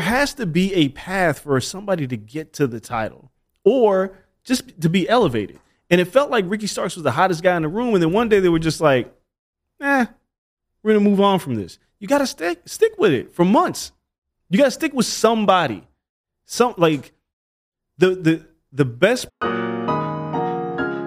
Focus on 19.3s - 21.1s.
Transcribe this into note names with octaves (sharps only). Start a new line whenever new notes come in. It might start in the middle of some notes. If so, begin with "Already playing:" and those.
A#2 F#3 A#3 D#6 F#6
F#2 D#3 G#3 D#4 B5 D#6
C#3 F3 A#3 F#5 A#5
C#3 F3 G#3 F6 G#6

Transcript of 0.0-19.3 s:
has to be a path for somebody to get to the title or just to be elevated. And it felt like Ricky Starks was the hottest guy in the room. And then one day they were just like, eh, we're going to move on from this. You got to stick, stick with it for months. You got to stick with somebody. Some like the, the, the best